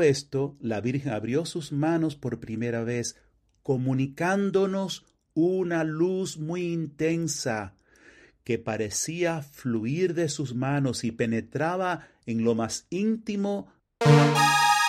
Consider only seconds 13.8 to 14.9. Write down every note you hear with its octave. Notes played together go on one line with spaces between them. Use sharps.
D3 A#3
G#5 A#5 D#6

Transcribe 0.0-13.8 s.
esto, la Virgen abrió sus manos por primera vez, comunicándonos una luz muy intensa que parecía fluir de sus manos y penetraba en lo más íntimo